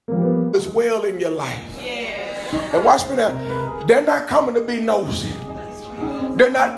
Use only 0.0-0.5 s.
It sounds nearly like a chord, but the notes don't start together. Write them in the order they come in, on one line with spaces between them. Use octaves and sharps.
A#3 F3 G3 F4 B3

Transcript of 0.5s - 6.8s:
is well in your life. And watch me now. They're not coming to be nosy. They're not